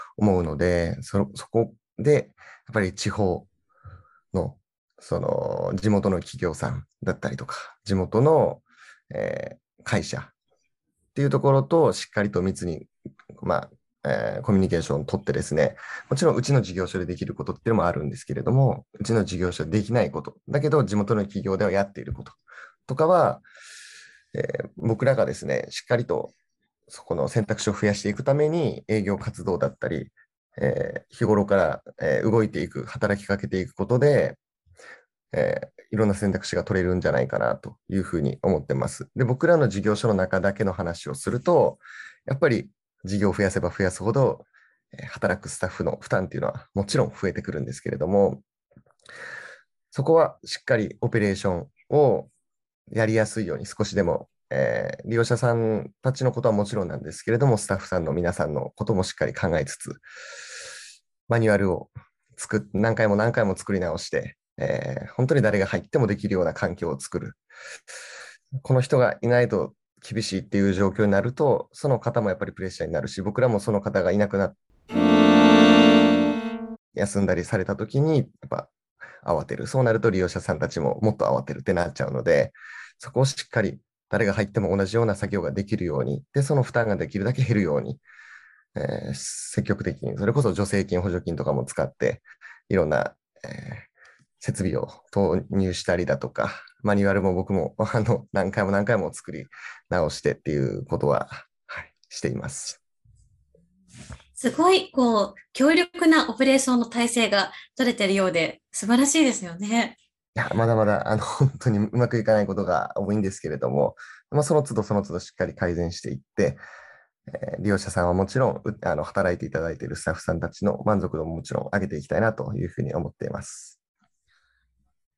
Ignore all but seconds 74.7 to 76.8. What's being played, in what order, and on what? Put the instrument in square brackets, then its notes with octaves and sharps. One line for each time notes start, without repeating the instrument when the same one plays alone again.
[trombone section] F2 D4 [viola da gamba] A3 A#3